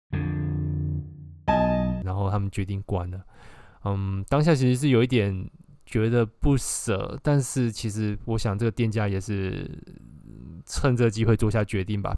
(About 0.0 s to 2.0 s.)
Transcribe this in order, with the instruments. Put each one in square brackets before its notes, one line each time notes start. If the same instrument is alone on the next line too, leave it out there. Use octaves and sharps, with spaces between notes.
[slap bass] F2 D3
[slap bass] B1 [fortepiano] D#5 G#5 A5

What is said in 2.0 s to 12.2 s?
然后他们决定关了。嗯，当下其实是有一点觉得不舍，但是其实我想这个店家也是趁这个机会做下决定吧。